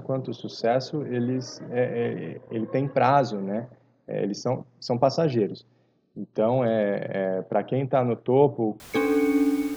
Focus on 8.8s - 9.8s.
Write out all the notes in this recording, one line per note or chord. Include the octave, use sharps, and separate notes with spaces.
C#4 D4 A4 C#7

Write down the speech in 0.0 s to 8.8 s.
quanto o sucesso, eles, é, é, ele tem prazo, né? É, eles são, são passageiros. Então, é, é para quem está no topo,